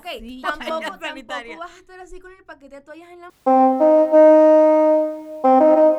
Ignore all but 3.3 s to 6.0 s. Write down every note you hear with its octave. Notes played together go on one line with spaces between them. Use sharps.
C4
D#4
D#4
C4
D#4
D#4